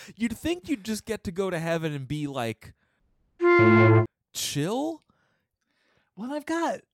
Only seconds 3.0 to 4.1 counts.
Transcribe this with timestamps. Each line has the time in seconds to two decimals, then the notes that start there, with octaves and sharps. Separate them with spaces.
3.41 F4
3.59 A2